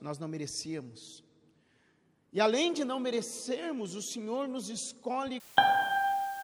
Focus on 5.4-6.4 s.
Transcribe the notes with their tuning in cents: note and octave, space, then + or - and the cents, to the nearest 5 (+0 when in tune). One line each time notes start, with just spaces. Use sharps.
G5 +15